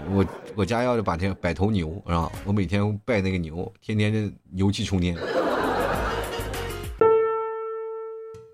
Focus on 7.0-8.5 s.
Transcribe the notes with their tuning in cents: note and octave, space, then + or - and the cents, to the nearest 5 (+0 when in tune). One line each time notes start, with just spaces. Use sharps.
A4 +20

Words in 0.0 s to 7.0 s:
我。我家要是把天摆头牛啊，我每天拜那个牛，天天的牛气冲天。